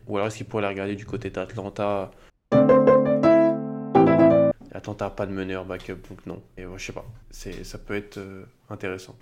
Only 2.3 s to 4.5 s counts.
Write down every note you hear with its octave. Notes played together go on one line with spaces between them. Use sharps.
D3 A3 C4 D5
C5
C5
D5
E4 E5
A2 E3 C4 G4 G5
E4 E5
E4 E5
D5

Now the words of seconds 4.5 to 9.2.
Atlanta pas de meneur backup, donc non. Et je sais pas. C'est, ça peut être euh, intéressant.